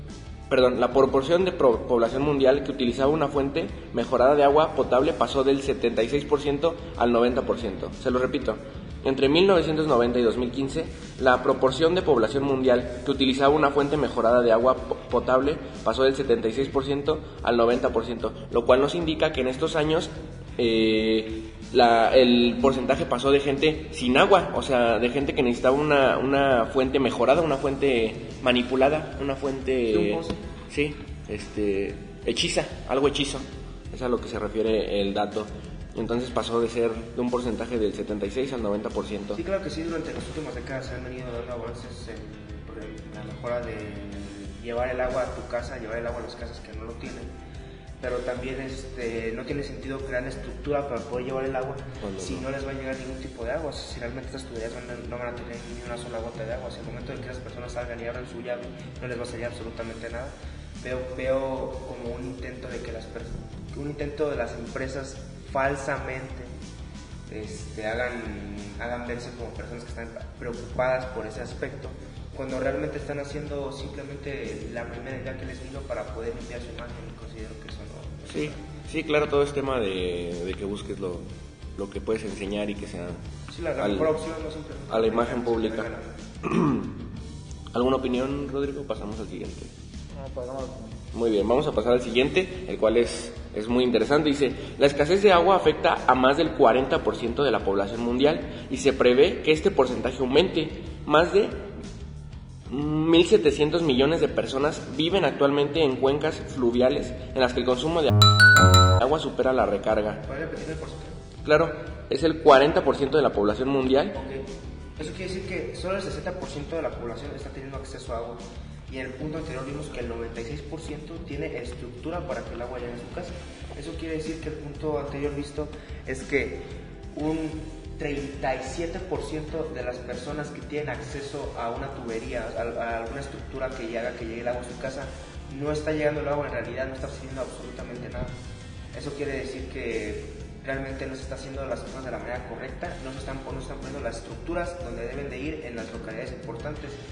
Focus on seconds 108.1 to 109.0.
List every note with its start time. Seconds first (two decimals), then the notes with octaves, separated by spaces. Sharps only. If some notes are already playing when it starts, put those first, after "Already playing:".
Already playing: G#2
108.22 E6
108.40 F#6
108.56 F#2 E6
108.74 E6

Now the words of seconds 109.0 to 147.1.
agua supera la recarga. Claro, es el 40% de la población mundial. Ok. Eso quiere decir que solo el 60% de la población está teniendo acceso a agua. Y en el punto anterior vimos que el 96% tiene estructura para que el agua llegue a su casa. Eso quiere decir que el punto anterior visto es que un 37% de las personas que tienen acceso a una tubería, a, a alguna estructura que haga que llegue el agua a su casa, no está llegando el agua, en realidad no está haciendo absolutamente nada. Eso quiere decir que realmente no se está haciendo las cosas de la manera correcta, no se están, no están poniendo las estructuras donde deben de ir en las localidades importantes,